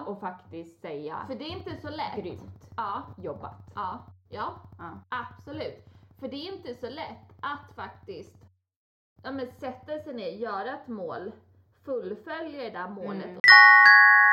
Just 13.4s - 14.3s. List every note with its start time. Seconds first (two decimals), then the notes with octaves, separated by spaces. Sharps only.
13.44 B6
13.48 G#5 C#6 F#6 A#6
13.86 G#6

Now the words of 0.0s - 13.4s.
Och faktiskt säga För det är inte så lätt. grymt Ja, jobbat. ja, ja. Ja. Absolut. För det är inte så lätt att faktiskt ja, men sätta sig ner, göra ett mål, fullfölja det där målet Mm.